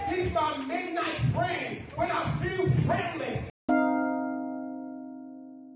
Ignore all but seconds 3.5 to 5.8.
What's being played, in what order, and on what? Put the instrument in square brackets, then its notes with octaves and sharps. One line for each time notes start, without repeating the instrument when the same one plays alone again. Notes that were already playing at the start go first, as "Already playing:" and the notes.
[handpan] C4 D#4 F5